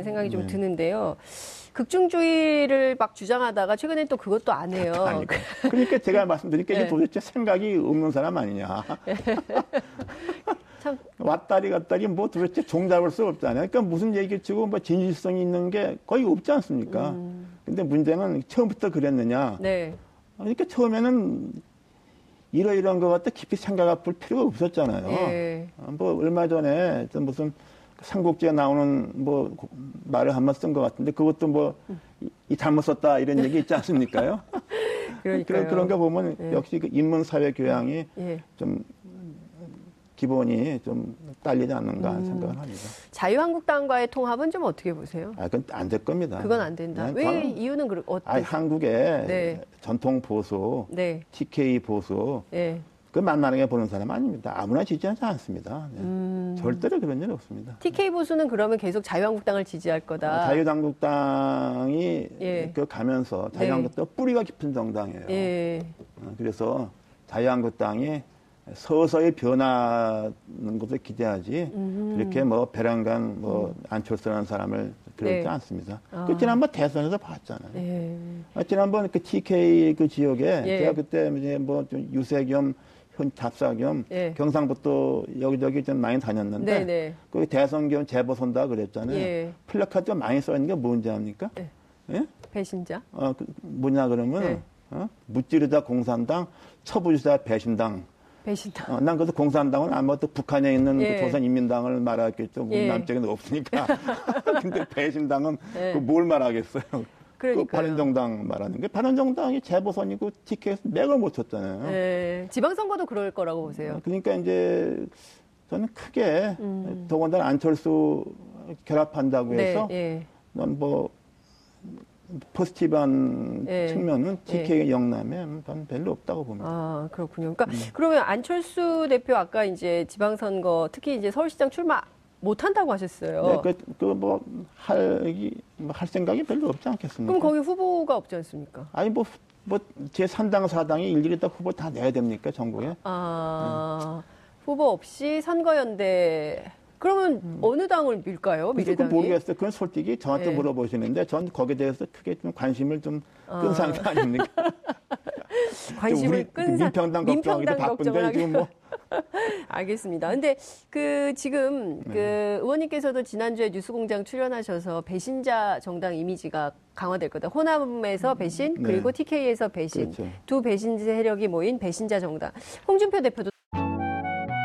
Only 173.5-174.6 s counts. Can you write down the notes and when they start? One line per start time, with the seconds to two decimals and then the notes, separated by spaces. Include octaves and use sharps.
173.73 F#2 E3 A3 C#4 A5
173.98 G5
174.23 F#5
174.48 B2 F#5